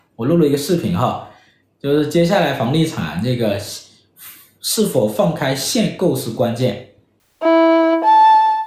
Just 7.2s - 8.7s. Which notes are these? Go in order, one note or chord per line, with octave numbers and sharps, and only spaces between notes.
E4
A5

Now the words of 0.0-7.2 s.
我录了一个视频哈，就是接下来房地产这个是否放开限购是关键